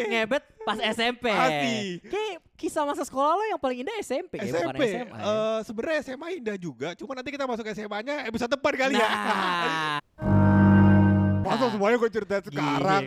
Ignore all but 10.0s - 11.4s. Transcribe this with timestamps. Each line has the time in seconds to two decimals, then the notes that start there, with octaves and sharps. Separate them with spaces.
10.22 G1 D#4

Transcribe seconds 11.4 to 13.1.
Masa semuanya gue cerita sekarang.